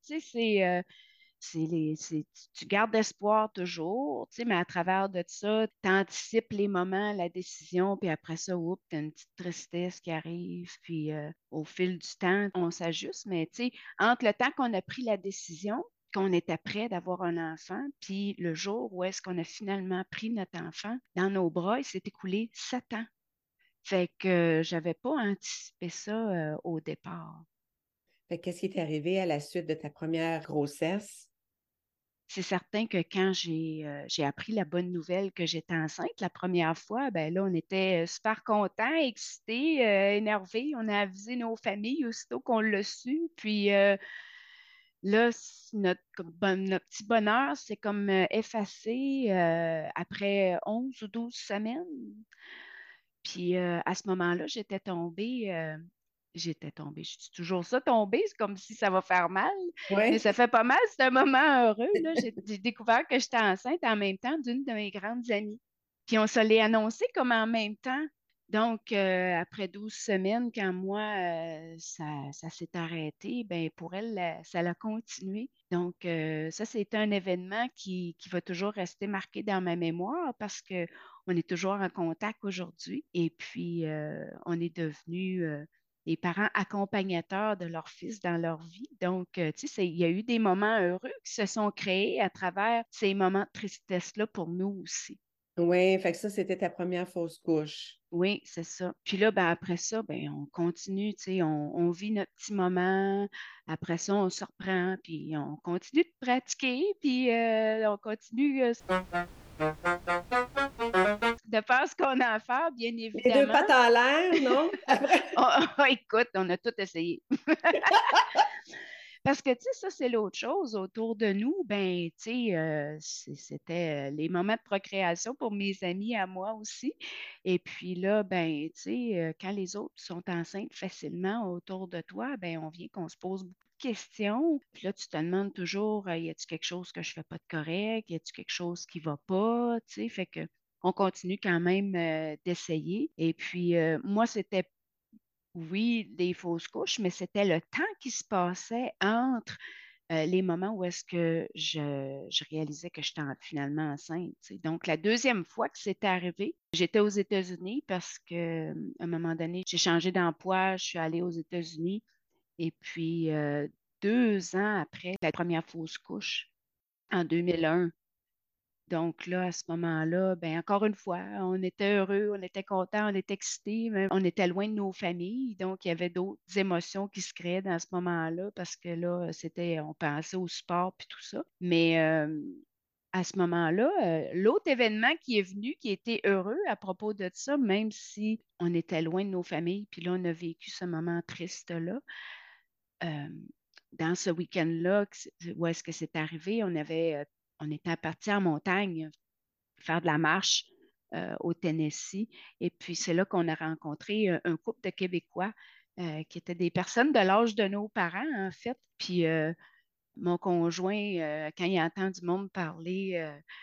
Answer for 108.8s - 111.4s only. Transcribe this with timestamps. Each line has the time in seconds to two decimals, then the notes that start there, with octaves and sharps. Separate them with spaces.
108.89 F#3
109.13 F3
109.60 D#3
109.85 F3
110.08 F3
110.32 B3
110.56 C#4
110.80 A#3
110.94 F#3
111.05 G#3
111.23 A#3